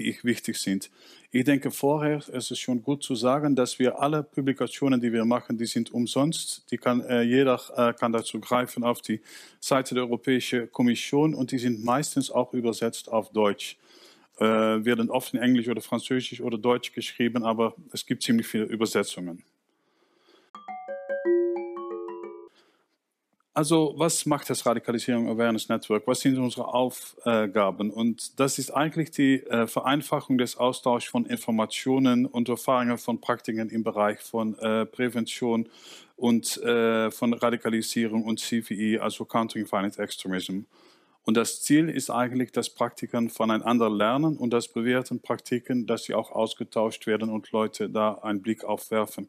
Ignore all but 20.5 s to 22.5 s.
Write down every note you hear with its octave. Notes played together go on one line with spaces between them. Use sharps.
D6
F#5
C#5
C#5
F4
G#5
C#6
A4
B5
G#4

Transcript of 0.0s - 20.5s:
ich, wichtig sind. Ich denke vorher, es ist schon gut zu sagen, dass wir alle Publikationen, die wir machen, die sind umsonst. Die kann, äh, jeder äh, kann dazu greifen auf die Seite der Europäischen Kommission und die sind meistens auch übersetzt auf Deutsch. Äh, werden oft in Englisch oder Französisch oder Deutsch geschrieben, aber es gibt ziemlich viele Übersetzungen.